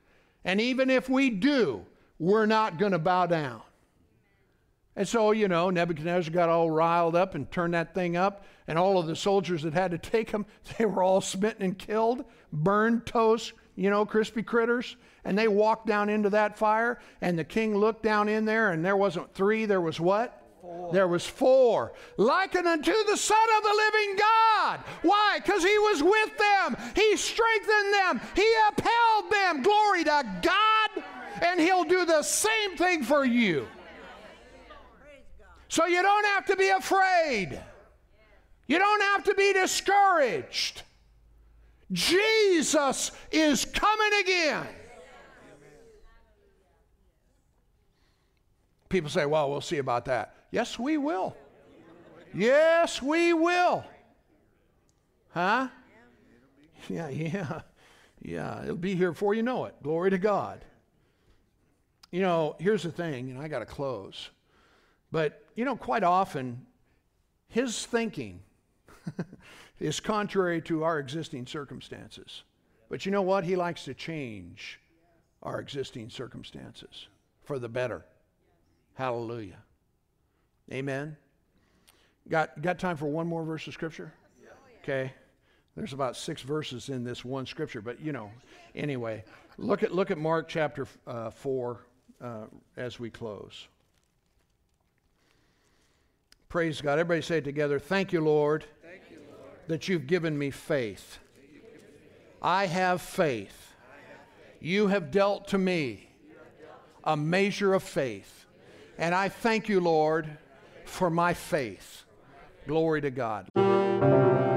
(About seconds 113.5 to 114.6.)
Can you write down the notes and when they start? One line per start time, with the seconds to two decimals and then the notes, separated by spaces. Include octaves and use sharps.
113.56 A#2 G3
114.01 C#3 G3
114.12 C3
114.23 B2
114.34 C3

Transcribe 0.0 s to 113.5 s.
And even if we do, we're not going to bow down. And so, you know, Nebuchadnezzar got all riled up and turned that thing up, and all of the soldiers that had to take him, they were all smitten and killed, burned toast, you know, crispy critters. And they walked down into that fire, and the king looked down in there, and there wasn't three, there was what? Four. There was four. Likened unto the Son of the living God. Why? Because he was with them. He strengthened them. He upheld them. Glory to God. And he'll do the same thing for you. So you don't have to be afraid. You don't have to be discouraged. Jesus is coming again. People say, well, we'll see about that. Yes, we will. Yes, we will. Huh? Yeah, yeah. Yeah, it'll be here before you know it. Glory to God. You know, here's the thing, and I got to close. But, you know, quite often, his thinking is contrary to our existing circumstances. But you know what? He likes to change our existing circumstances for the better. Hallelujah. Amen. Got, got time for one more verse of scripture? Okay. There's about six verses in this one scripture, but you know, anyway, look at, look at Mark chapter uh, 4 uh, as we close. Praise God. Everybody say it together. Thank you, Lord, Thank you, Lord. that you've given me faith. I have faith. You have dealt to me a measure of faith. And I thank you, Lord, for my faith. Glory to God.